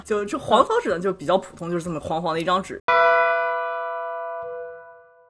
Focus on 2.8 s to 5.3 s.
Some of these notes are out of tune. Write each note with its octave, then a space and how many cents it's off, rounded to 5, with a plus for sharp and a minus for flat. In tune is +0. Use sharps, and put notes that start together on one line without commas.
B4 +0 E5 +35 D6 +0